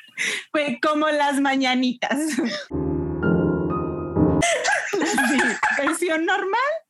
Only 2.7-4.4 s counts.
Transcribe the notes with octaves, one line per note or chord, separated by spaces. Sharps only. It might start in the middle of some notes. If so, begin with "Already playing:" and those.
Already playing: F1 D#2 C#3 F3
F1 D#2 C#3 F3 F6
D#6
F1 D#2 C#3